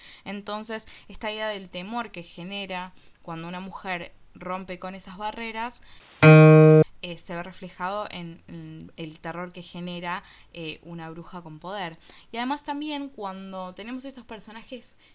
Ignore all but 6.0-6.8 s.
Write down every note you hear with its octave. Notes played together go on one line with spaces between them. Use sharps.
D#3